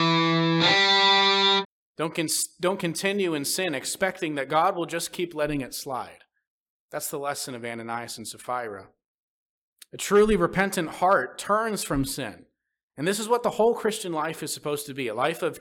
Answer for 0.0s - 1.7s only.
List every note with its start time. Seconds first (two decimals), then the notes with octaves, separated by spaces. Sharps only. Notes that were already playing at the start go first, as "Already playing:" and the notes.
Already playing: E3
0.61 F3
0.65 G3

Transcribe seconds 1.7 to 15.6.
Don't, con- don't continue in sin expecting that God will just keep letting it slide. That's the lesson of Ananias and Sapphira. A truly repentant heart turns from sin. And this is what the whole Christian life is supposed to be a life of